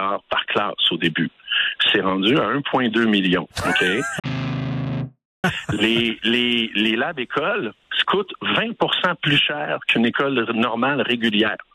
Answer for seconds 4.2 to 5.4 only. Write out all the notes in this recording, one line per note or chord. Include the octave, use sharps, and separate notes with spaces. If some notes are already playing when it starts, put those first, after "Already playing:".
D#2 C3